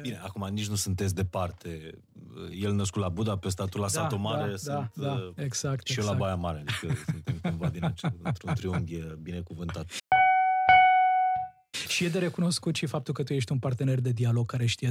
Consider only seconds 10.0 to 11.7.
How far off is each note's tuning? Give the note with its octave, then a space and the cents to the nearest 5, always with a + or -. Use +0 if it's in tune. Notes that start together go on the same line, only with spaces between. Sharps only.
F#5 +25
F#5 +10